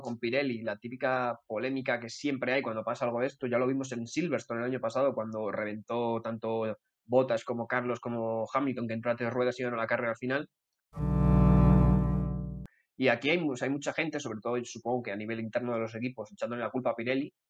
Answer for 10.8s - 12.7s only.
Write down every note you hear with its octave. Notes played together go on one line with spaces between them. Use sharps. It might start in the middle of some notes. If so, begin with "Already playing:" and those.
B1 D3